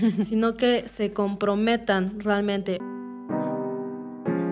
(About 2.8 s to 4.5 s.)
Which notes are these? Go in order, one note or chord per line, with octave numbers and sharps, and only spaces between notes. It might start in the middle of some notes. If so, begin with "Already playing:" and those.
Already playing: G3 B3
C3 D#3 G3 B3 D#4
F3 G#3 C#4 F4